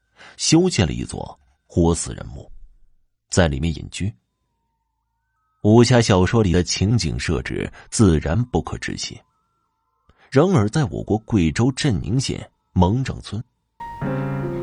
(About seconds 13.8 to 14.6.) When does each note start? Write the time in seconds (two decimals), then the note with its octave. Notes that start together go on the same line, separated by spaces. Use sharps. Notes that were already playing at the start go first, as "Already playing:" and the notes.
Already playing: A#5
14.01 C#3 G3 C4
14.41 F3 C4